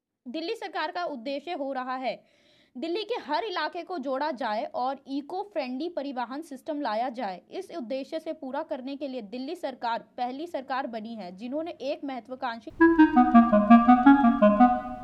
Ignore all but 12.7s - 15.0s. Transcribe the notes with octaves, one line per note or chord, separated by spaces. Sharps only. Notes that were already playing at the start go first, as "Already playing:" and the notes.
E4
D#4
B3
A#3
G#3
A#3
B3
C#4
A#3
G#3
B3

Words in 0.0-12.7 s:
दिल्ली सरकार का उद्देश्य हो रहा है दिल्ली के हर इलाके को जोड़ा जाए और इको फ्रेंडली परिवहन सिस्टम लाया जाए। इस उद्देश्य से पूरा करने के लिए दिल्ली सरकार पहली सरकार बनी है, जिन्होंने एक महत्वाकांक्षी